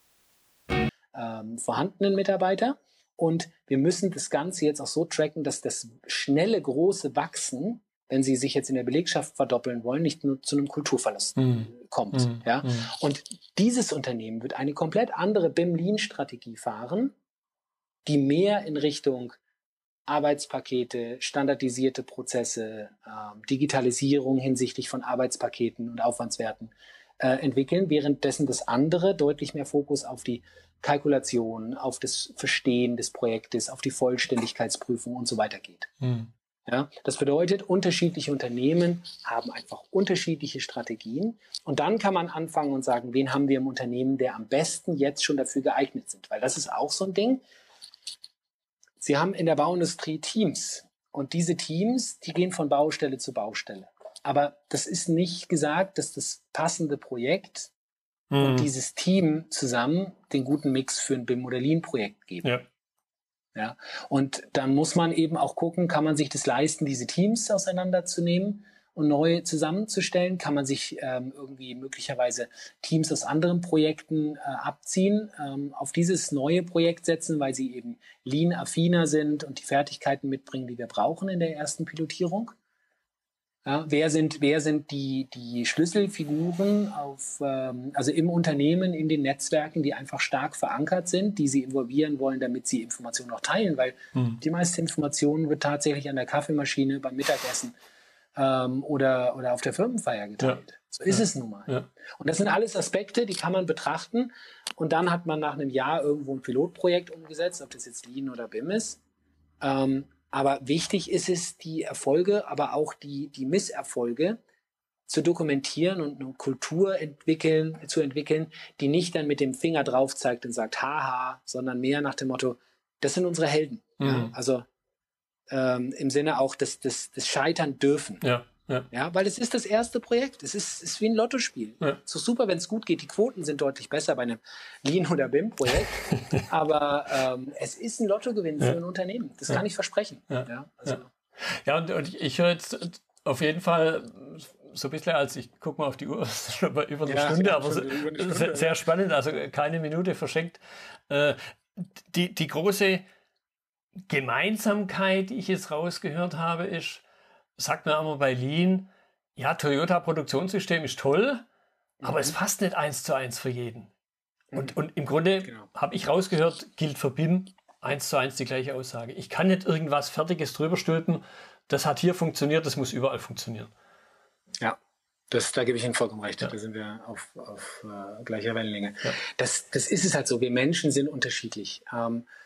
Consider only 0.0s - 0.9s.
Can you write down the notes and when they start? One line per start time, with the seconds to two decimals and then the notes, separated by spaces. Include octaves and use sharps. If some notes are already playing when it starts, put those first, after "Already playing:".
0.70 D2 C3 D#3 F#4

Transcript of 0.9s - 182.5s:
ähm, vorhandenen Mitarbeiter. Und wir müssen das Ganze jetzt auch so tracken, dass das schnelle, große Wachsen wenn sie sich jetzt in der Belegschaft verdoppeln wollen, nicht nur zu einem Kulturverlust mhm. kommt. Mhm. Ja? Mhm. Und dieses Unternehmen wird eine komplett andere BIM-Lean-Strategie fahren, die mehr in Richtung Arbeitspakete, standardisierte Prozesse, äh, Digitalisierung hinsichtlich von Arbeitspaketen und Aufwandswerten äh, entwickeln, währenddessen das andere deutlich mehr Fokus auf die Kalkulation, auf das Verstehen des Projektes, auf die Vollständigkeitsprüfung und so weiter geht. Mhm. Ja, das bedeutet, unterschiedliche Unternehmen haben einfach unterschiedliche Strategien. Und dann kann man anfangen und sagen, wen haben wir im Unternehmen, der am besten jetzt schon dafür geeignet sind. Weil das ist auch so ein Ding. Sie haben in der Bauindustrie Teams. Und diese Teams, die gehen von Baustelle zu Baustelle. Aber das ist nicht gesagt, dass das passende Projekt mhm. und dieses Team zusammen den guten Mix für ein BIM-Modellin-Projekt geben. Ja. Ja, und dann muss man eben auch gucken, kann man sich das leisten, diese Teams auseinanderzunehmen und neu zusammenzustellen? Kann man sich ähm, irgendwie möglicherweise Teams aus anderen Projekten äh, abziehen, ähm, auf dieses neue Projekt setzen, weil sie eben lean-affiner sind und die Fertigkeiten mitbringen, die wir brauchen in der ersten Pilotierung? Ja, wer sind, wer sind die, die Schlüsselfiguren auf, ähm, also im Unternehmen, in den Netzwerken, die einfach stark verankert sind, die sie involvieren wollen, damit sie Informationen auch teilen, weil mhm. die meiste Information wird tatsächlich an der Kaffeemaschine beim Mittagessen ähm, oder, oder auf der Firmenfeier geteilt. Ja. So ist ja. es nun mal. Ja. Und das sind alles Aspekte, die kann man betrachten. Und dann hat man nach einem Jahr irgendwo ein Pilotprojekt umgesetzt, ob das jetzt Lean oder BIM ist. Ähm, aber wichtig ist es, die Erfolge, aber auch die, die Misserfolge zu dokumentieren und eine Kultur entwickeln, zu entwickeln, die nicht dann mit dem Finger drauf zeigt und sagt, haha, sondern mehr nach dem Motto, das sind unsere Helden. Mhm. Ja, also ähm, im Sinne auch des, des, des Scheitern dürfen. Ja. Ja. ja, weil es ist das erste Projekt. Es ist, ist wie ein Lottospiel. Ja. Es ist super, wenn es gut geht. Die Quoten sind deutlich besser bei einem Lean- oder BIM-Projekt. aber ähm, es ist ein Lottogewinn ja. für ein Unternehmen. Das kann ich versprechen. Ja, ja, also. ja. und, und ich höre jetzt auf jeden Fall so ein bisschen, als ich gucke mal auf die Uhr, schon bei über eine Stunde, aber eine Stunde, sehr, spannend, also keine Minute verschenkt. Äh, die, die große Gemeinsamkeit, die ich jetzt rausgehört habe, ist, sagt man immer bei Lean, ja, Toyota Produktionssystem ist toll, mhm. aber es mhm. passt nicht eins zu eins für jeden. Mhm. Und, und im Grunde genau. habe ich rausgehört, gilt für BIM eins zu eins die gleiche Aussage. Ich kann nicht irgendwas Fertiges drüber stülpen. Das hat hier funktioniert, das muss überall funktionieren. Ja, das, da gebe ich Ihnen vollkommen recht. Ja. Da sind wir auf, auf äh, gleicher Wellenlänge. Ja. Das, das ist es halt so. Wir Menschen sind unterschiedlich. Ähm,